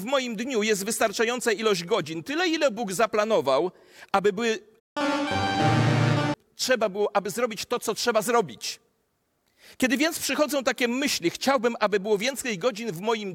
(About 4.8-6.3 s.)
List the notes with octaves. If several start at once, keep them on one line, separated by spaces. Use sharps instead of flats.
C#4 D4
G2 G5
A#2 D3 D#3
D4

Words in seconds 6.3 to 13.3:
trzeba było, aby zrobić to, co trzeba zrobić. Kiedy więc przychodzą takie myśli, chciałbym, aby było więcej godzin w moim